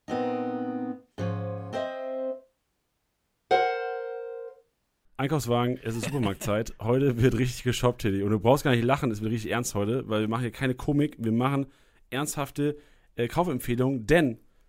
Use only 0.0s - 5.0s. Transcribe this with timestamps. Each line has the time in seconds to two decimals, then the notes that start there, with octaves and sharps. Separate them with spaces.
0.08 A#2 B3 C4 D#4
1.18 G#2 F3 C#4
1.73 C4 C5 D#5 E5
3.51 A#4 C5 F#5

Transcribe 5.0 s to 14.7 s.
Einkaufswagen, es ist Supermarktzeit. heute wird richtig geshoppt, Teddy. Und du brauchst gar nicht lachen, es wird richtig ernst heute, weil wir machen hier keine Komik, wir machen ernsthafte äh, Kaufempfehlungen, denn,